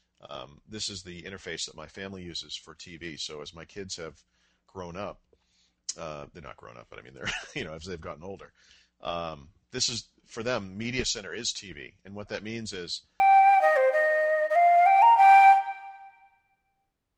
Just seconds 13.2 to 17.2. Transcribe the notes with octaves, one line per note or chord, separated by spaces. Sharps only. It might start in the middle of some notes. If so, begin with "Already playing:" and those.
Already playing: G5
D#5
C5
D#5
D#5
F5
G5
A#5
G5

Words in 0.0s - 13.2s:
Um, this is the interface that my family uses for TV. So as my kids have grown up, uh, they're not grown up, but I mean they're you know as they've gotten older. Um, this is for them, Media Center is TV, and what that means is